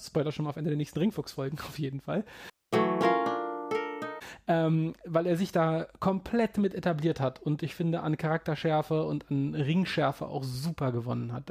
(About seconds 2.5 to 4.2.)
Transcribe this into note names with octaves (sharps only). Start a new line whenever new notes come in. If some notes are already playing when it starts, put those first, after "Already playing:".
E3 F#3 A3
C#4 F4 A#4 F5
D4
A4 A#4
D#4